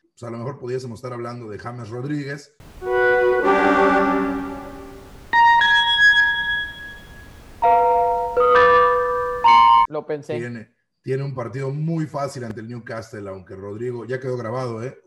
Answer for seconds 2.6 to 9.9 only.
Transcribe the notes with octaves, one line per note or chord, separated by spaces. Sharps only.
F#4 B4
F#3 G3 C#4 D4 G4
A#5
G#6
B4 F5 A#5
B4 D#6
B4 B5 D6 G6 A6
A#5 C6 C#7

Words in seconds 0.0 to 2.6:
Pues a lo mejor pudiésemos estar hablando de James Rodríguez.